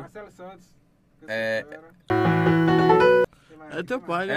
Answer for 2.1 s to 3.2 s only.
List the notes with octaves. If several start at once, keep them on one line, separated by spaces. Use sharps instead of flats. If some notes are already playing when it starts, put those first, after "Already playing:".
Already playing: A2 F#4
E3
E3
B2 F#4
F#4
F#3 A4
B4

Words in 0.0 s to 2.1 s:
Marcelo Santos. É-